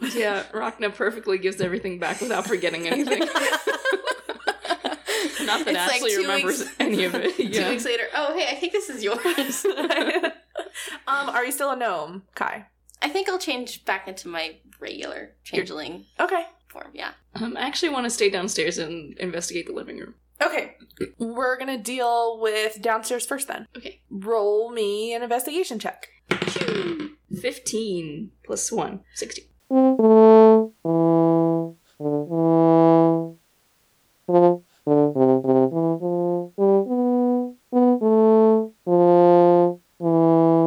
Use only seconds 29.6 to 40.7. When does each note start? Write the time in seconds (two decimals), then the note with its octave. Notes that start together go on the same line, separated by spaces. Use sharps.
29.71 C4
30.00 A3
30.86 E3
32.01 D3
32.29 E3
34.30 F3
34.87 D3
35.16 C3
35.45 C3
35.73 E3
36.02 F3
36.59 G3
36.88 B3
37.73 B3
38.02 A3
38.88 F3
40.03 E3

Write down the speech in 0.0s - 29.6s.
yeah, Rhakna perfectly gives everything back without forgetting anything. Not that It's Ashley two remembers weeks- any of it. Two weeks later, oh hey, I think this is yours. um, are you still a gnome, Kai? I think I'll change back into my regular changeling Okay. form. Yeah. Um, I actually want to stay downstairs and investigate the living room. Okay. We're gonna deal with downstairs first then. Okay. Roll me an investigation check. 15 plus 1, 16.